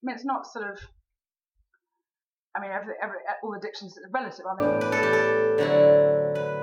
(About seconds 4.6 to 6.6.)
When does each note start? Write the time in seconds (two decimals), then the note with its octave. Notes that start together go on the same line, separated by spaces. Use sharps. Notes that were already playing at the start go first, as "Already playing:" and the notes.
Already playing: A2 E3 G3 B3 D4 G4
4.81 B4
4.92 A4
5.03 G4
5.13 A4
5.58 D3 F#3 C4 E4
6.35 B4